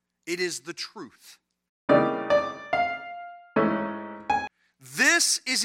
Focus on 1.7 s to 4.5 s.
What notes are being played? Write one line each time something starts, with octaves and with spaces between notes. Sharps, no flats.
C#3 E3 G3 A#3 D#4 D5
D5
F5
G#2 E3 A3 C#4
G#5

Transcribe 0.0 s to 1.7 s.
it is the truth.